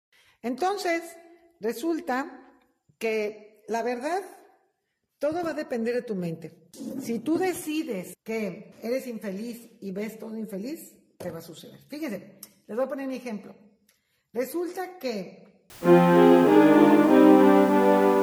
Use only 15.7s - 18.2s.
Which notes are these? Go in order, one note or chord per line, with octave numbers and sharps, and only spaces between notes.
F3 C4 F4
G#4
D#3 G#3 D4 G#4
F4
G3 C4 D#4
D4
G3 B3 D4